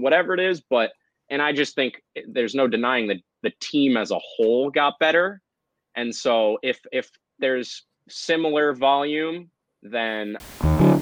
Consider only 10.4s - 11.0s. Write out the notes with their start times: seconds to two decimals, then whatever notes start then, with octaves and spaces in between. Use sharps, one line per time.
10.63 D#2
10.79 D3 F#3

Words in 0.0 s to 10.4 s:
whatever it is, but and I just think there's no denying that the team as a whole got better. And so if if there's similar volume, then